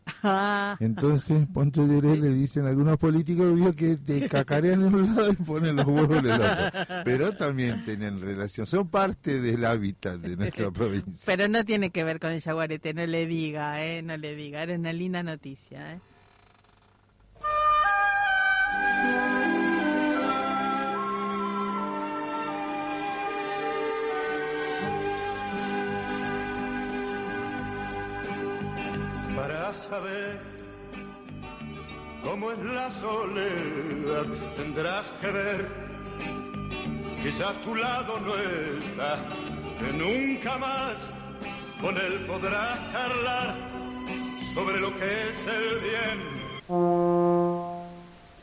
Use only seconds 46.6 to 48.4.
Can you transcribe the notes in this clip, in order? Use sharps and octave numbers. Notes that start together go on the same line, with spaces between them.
F3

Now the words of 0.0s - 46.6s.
Ah, Entonces, Poncho Yeré le dicen a algunos políticos vio que te cacarean en un lado y ponen los huevos en el otro. Pero también tienen relación, son parte del hábitat de nuestra provincia. pero no tiene que ver con el jaguarete, no le diga, eh, no le diga. Era una linda noticia, eh. Para saber cómo es la soledad. Tendrás que ver a tu lado no está que nunca más con él podrás charlar sobre lo que es el bien